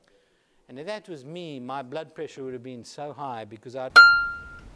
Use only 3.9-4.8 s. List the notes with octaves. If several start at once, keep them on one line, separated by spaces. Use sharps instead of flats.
F6